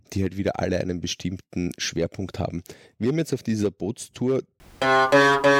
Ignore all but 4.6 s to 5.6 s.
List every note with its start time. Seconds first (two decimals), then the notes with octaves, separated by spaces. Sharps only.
4.82 C3
5.12 C#3
5.44 C#3